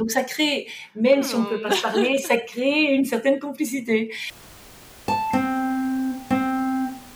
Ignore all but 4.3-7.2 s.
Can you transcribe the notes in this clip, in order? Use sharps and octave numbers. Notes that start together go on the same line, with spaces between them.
A5
C4
C4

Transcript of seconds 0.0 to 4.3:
Donc ça crée, même si on ne peut pas se parler, ça crée une certaine complicité.